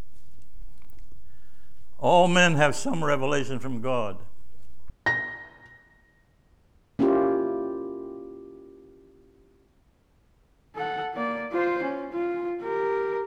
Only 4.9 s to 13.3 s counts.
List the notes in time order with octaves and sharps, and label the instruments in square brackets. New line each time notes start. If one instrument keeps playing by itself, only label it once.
[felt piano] A#6
[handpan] A#3 C#4 E4 F4 G4
[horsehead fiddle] A4 F#5
A#3 D5
F4 C5
C#4
F4
G4 A#4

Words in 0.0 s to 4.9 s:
All men have some revelation from God.